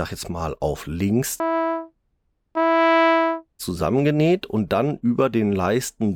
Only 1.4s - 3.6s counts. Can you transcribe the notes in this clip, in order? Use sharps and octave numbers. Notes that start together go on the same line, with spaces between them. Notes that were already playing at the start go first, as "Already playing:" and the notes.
Already playing: E4
E4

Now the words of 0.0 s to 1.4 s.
sag jetzt mal, auf links